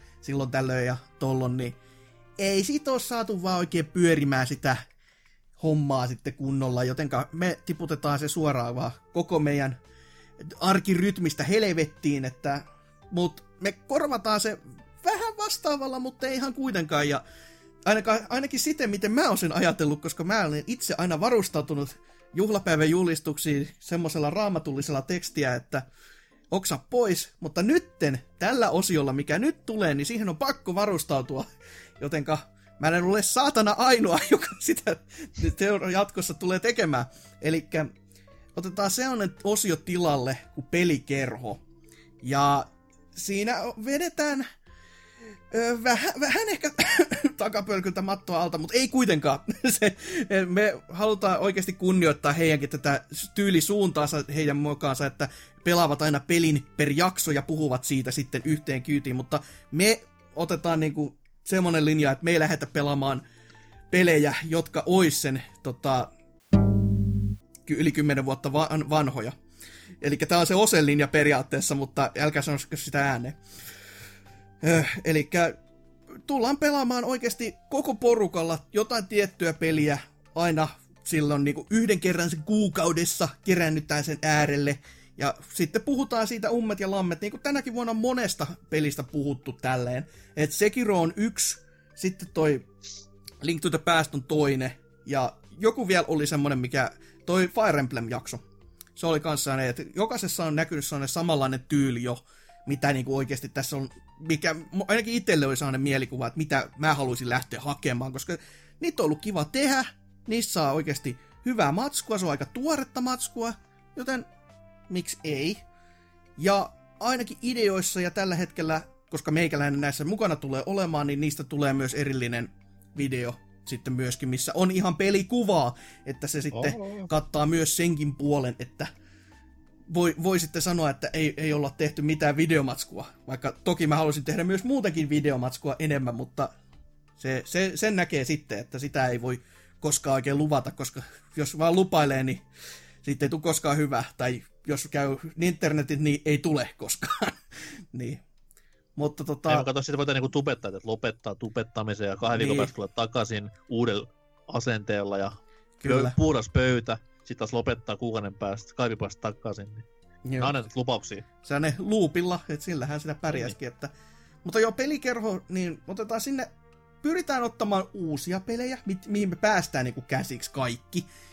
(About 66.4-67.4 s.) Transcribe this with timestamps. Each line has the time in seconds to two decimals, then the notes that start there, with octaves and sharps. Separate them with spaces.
66.53 G#1 G#2 G3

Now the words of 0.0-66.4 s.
silloin tällöin ja tollon, niin ei siitä ole saatu vaan oikein pyörimään sitä hommaa sitten kunnolla, jotenka me tiputetaan se suoraan vaan koko meidän arkirytmistä helvettiin, että mut me korvataan se vähän vastaavalla, mutta ei ihan kuitenkaan, ja ainakaan, ainakin siten, miten mä oon sen ajatellut, koska mä olen itse aina varustautunut juhlapäivän julistuksiin semmoisella raamatullisella tekstiä, että oksa pois, mutta nytten, tällä osiolla, mikä nyt tulee, niin siihen on pakko varustautua, jotenka mä en ole saatana ainoa, joka sitä jatkossa tulee tekemään. Eli otetaan sellainen osio tilalle kuin pelikerho. Ja siinä vedetään vähän, vähän ehkä takapölkyltä mattoa alta, mutta ei kuitenkaan. Se, me halutaan oikeasti kunnioittaa heidänkin tätä tyylisuuntaansa heidän mukaansa, että pelaavat aina pelin per jakso ja puhuvat siitä sitten yhteen kyytiin, mutta me otetaan niinku semmoinen linja, että me ei lähdetä pelaamaan pelejä, jotka ois sen tota,